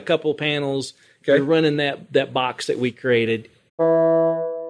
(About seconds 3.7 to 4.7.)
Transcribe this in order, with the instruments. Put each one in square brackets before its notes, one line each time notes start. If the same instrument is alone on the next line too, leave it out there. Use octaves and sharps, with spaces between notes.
[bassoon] E3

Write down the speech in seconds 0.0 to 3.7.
a couple panels. Okay. You're running that that box that we created.